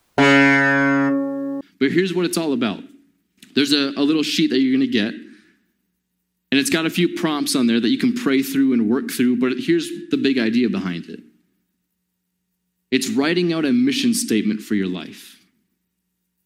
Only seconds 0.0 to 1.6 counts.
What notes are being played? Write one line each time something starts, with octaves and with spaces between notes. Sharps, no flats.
C#3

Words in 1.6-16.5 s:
But here's what it's all about there's a, a little sheet that you're going to get. And it's got a few prompts on there that you can pray through and work through. But here's the big idea behind it it's writing out a mission statement for your life.